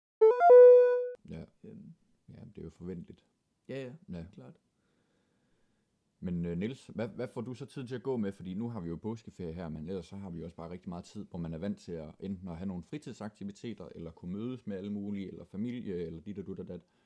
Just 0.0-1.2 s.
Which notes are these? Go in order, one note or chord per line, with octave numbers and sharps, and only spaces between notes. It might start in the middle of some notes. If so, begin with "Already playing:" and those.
A4
B4
F5
B4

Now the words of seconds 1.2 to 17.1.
ja, Øh, ja, det er jo forventeligt. ja, ja, Ja. klart. Men uh, Niels, hvad, hvad får du så tid til at gå med? Fordi nu har vi jo påskeferie her, men ellers så har vi også bare rigtig meget tid, hvor man er vant til at enten at have nogle fritidsaktiviteter, eller kunne mødes med alle mulige, eller familie, eller dit og dut og dat,